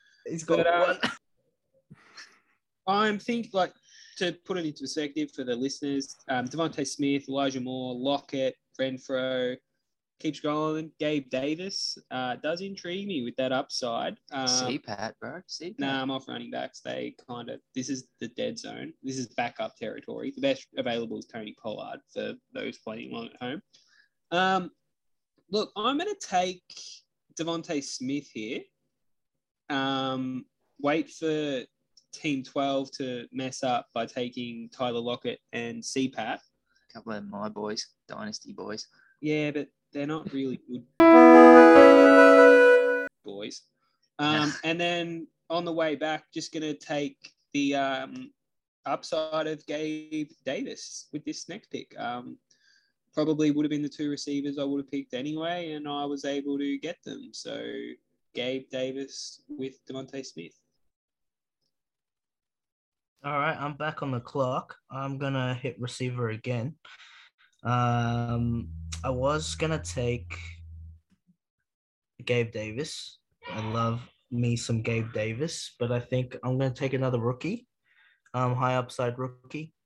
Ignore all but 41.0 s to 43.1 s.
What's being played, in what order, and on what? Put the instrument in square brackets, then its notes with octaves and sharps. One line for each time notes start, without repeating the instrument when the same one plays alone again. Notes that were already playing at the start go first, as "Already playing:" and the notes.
Already playing: [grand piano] E4
[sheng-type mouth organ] B3
G#4
B4
[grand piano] C#4 [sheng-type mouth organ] E5
[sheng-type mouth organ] E5
B4
B4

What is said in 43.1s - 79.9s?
boys. Um, and then on the way back, just going to take the um, upside of Gabe Davis with this next pick. Um, probably would have been the two receivers I would have picked anyway, and I was able to get them. So Gabe Davis with DeVonta Smith. All right, I'm back on the clock. I'm gonna hit receiver again. Um, I was gonna take Gabe Davis. I love me some Gabe Davis, but I think I'm gonna take another rookie, um, high upside rookie.